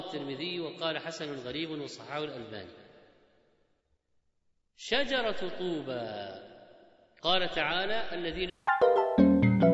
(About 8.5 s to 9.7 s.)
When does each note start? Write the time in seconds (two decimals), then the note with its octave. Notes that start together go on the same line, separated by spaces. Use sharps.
8.67 G5 G#5 C6 F6 A6
8.81 G4 A#4 B4 D#5 F5 C6
8.96 G4 E5 A5
9.17 E2 G3 A#3 C#4 C5
9.42 A#2 G3 C7
9.60 F3 F#3 C#4 B4 E5